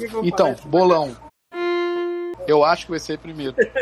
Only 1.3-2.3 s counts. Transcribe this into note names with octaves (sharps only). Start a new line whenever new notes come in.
F4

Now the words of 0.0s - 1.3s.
Então, bolão.